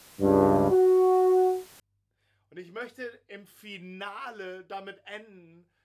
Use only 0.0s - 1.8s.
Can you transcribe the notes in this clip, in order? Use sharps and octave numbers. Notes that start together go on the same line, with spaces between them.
C#2 G2
F#4